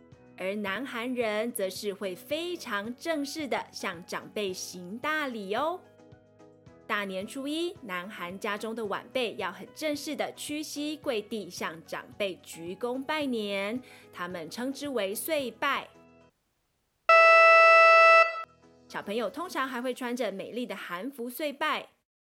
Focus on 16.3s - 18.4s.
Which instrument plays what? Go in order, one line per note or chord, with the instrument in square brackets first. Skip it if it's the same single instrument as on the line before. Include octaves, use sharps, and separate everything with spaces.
[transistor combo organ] E5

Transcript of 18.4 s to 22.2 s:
小朋友通常还会穿着美丽的韩服岁拜。